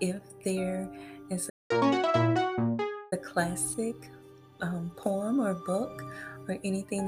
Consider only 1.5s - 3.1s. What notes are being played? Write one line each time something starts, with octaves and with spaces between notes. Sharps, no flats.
A#2 A#4
C#4 C#5
F#4 F#5
E4 E5
A#2 E4 E5
F#4 F#5
A#2
G#4